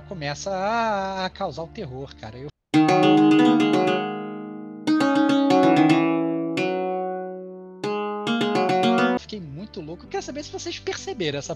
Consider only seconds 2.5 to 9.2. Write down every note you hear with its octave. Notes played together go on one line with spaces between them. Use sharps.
D#3
F#3
G#3
G#3
G#3
B3
A#3
G#3
F#3
G#3
D#4
C#4
D#4
C#4
F#3
E3
D#3
E3
F#3
G#3
A#3
G#3
F#3
F#3
A#3
B3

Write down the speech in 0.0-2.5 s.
começa a, a causar o terror, cara. Eu